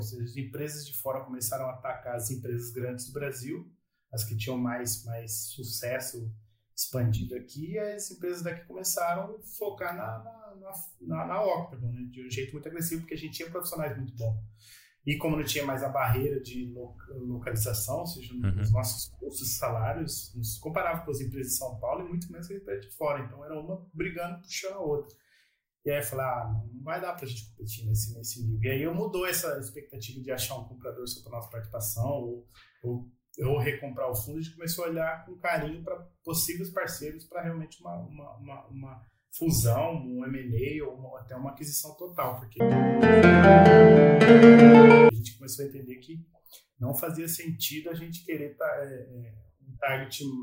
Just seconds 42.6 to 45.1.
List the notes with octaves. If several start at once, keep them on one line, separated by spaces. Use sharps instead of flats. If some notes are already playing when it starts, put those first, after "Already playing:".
Already playing: C2 A#3
C3
F2 A3
F3
E3
G3
D2 A3
D3
A3
D2 A#3
A#3
D3 A#3
A4
A#4